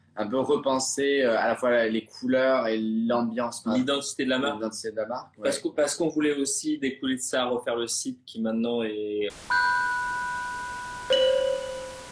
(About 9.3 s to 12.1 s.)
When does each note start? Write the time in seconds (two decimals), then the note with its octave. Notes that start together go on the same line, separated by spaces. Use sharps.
9.50 B5 F#6 G6
11.10 C5 C#5 F#7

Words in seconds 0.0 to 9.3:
un peu repenser euh, à la fois les couleurs et l'ambiance. L'identité de la marque. L'identité de la marque. Parce qu'on parce qu'on voulait aussi découler de ça, refaire le site qui maintenant est